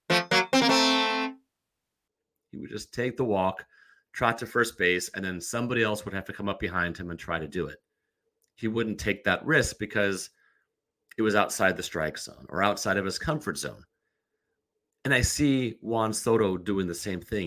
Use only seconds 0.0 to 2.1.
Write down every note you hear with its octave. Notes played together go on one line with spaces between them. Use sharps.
F3 A3
F#3 A#3
C4
A#3
A3 C4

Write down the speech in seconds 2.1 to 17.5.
He would just take the walk, trot to first base, and then somebody else would have to come up behind him and try to do it. He wouldn't take that risk because it was outside the strike zone or outside of his comfort zone. And I see Juan Soto doing the same thing.